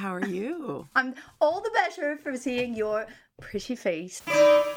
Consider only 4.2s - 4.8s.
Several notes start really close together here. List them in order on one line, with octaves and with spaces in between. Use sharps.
E4 D5 D#4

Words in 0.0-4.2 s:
How are you? I'm all the better for seeing your pretty face.